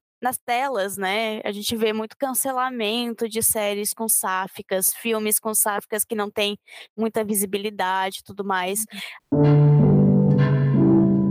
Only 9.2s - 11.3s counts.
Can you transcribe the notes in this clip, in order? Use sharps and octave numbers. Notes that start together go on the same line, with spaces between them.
D3
G3 B3
C#3
G3 C#4 E4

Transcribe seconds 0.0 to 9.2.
nas telas, né? A gente vê muito cancelamento de séries com sáficas, filmes com sáficas que não tem muita visibilidade e tudo mais.